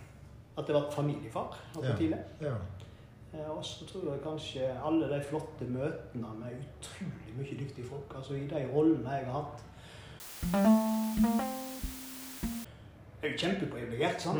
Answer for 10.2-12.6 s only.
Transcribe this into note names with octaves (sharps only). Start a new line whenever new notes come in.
F3
G3
A3
A3
A#3
C4
C4
A#3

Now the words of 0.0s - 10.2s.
at det var familiefar noe Ja. tidlig. Ja. Og så tror jeg kanskje alle de flotte møtene med utrolig mye dyktige folk. Altså i de rollene jeg har hatt.